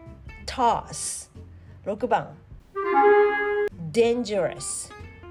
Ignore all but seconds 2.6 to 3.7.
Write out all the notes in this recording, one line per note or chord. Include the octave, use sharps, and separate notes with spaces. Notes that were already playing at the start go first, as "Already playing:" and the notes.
G4
F4
C#4
G#4